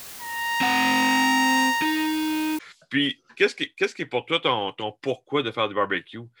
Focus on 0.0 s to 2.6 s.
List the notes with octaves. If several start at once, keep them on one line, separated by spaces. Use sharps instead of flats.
A#5
C4 F#5
D#4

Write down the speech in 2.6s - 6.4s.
Puis, qu'est-ce qui, qu'est-ce qui est pour toi ton, ton pourquoi de faire du barbecue?